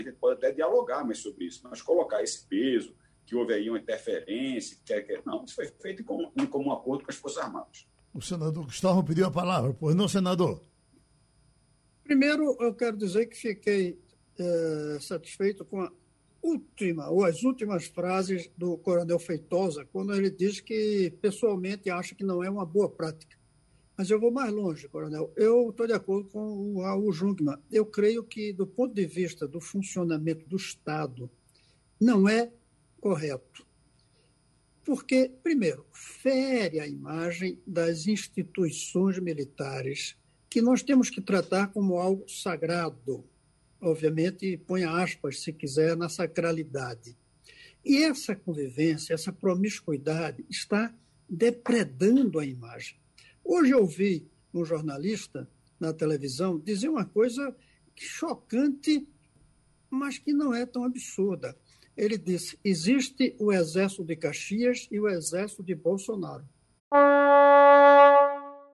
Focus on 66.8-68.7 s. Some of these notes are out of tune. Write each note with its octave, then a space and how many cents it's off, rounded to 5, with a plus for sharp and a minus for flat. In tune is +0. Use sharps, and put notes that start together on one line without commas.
C#4 +40